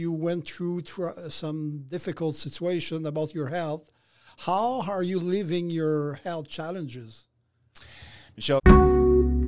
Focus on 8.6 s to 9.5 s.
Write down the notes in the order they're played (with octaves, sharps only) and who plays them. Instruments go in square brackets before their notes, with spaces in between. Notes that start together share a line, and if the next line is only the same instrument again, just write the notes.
[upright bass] C#2 B3 [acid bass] F#4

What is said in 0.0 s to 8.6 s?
you went through tr- some difficult situation about your health. How are you living your health challenges? Michel,